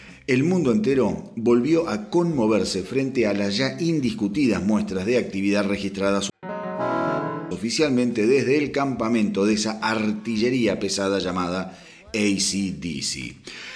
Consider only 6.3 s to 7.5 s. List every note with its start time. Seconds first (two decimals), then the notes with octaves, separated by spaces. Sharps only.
6.43 F#3
6.49 G#3
6.63 F#3
6.78 B2 G#3 C#4 E4
6.91 E3
7.06 D3
7.26 D3
7.35 E3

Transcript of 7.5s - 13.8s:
oficialmente desde el campamento de esa artillería pesada llamada ACDC.